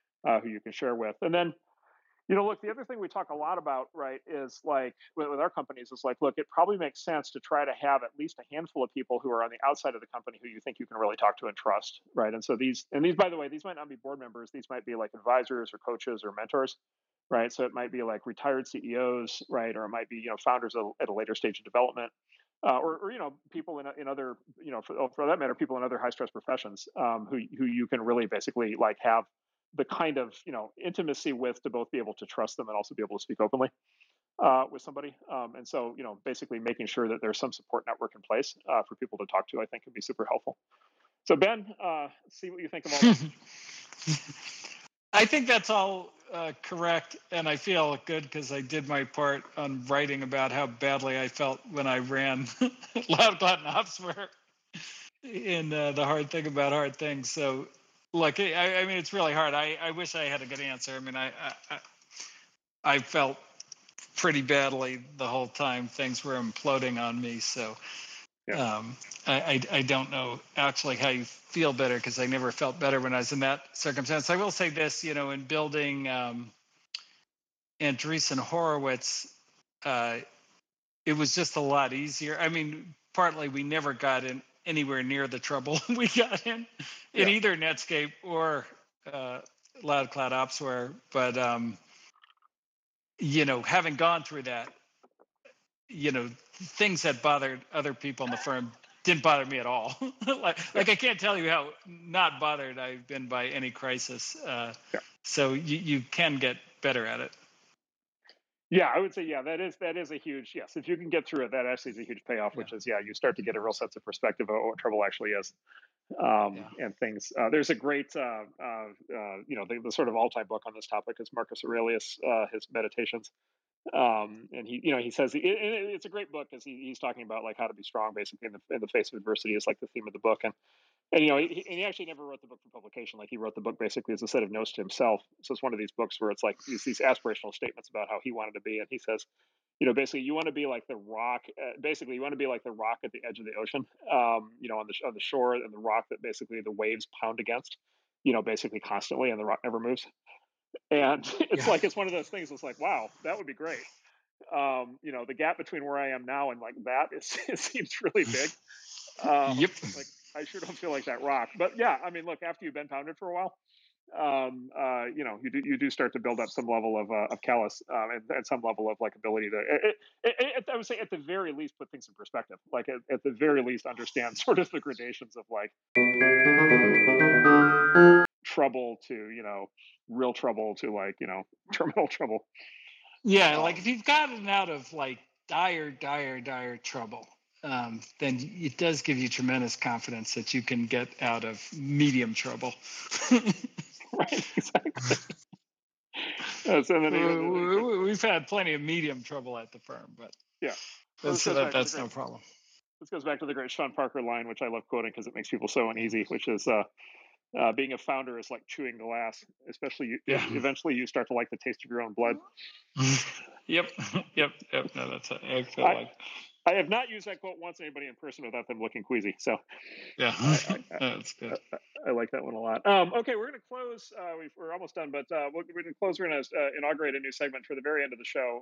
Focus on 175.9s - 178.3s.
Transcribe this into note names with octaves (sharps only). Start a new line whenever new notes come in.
B2 B6 D7
D7
C3 G#6 C7
D7
D3 G#6 C7
D#3
B2 B6 D7
G#2
B6 D7
C3
D#3 G6 B6
B2
D3 D#6 G6
F6
D#6 G6
F3 F6 G#6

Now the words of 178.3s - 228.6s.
trouble to you know real trouble to like you know terminal trouble. Yeah, um, like if you've gotten out of like dire, dire, dire trouble, um, then it does give you tremendous confidence that you can get out of medium trouble. right, exactly. so we, have had plenty of medium trouble at the firm, but yeah, that's, that, that's no problem. This goes back to the great Sean Parker line, which I love quoting because it makes people so uneasy, which is uh, uh, being a founder is like chewing glass, especially you, yeah. eventually you start to like the taste of your own blood. yep, yep, yep. No, that's I feel I, like I have not used that quote once anybody in person without them looking queasy. So yeah, I, I, that's good. I, like that one a lot. Um, okay, we're going to close. Uh, we are almost done, but uh, we're going to close. We're going to uh, inaugurate a new segment for the very end of the show,